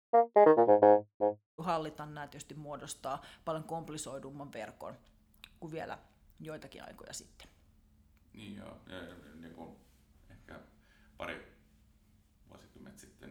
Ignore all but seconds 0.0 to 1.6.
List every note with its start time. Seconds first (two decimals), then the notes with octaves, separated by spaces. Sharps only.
0.14 A#3
0.36 G#3
0.46 D#3
0.57 A#2
0.68 G#2
0.82 G#2
1.21 G#2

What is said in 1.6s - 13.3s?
hallita. Nämä tietysti muodostaa paljon komplisoidumman verkon kuin vielä joitakin aikoja sitten. Niin joo, ja, ja niin kuin ehkä pari vuosikymmentä sitten